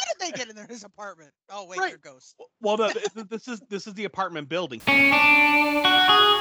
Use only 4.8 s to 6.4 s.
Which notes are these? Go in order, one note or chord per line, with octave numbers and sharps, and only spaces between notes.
C#4
D4
F#4
G#4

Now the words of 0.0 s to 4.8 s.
How did they get in there, his apartment? Oh wait, Right. they're ghosts. Well, no, th- th- this is this is the apartment building.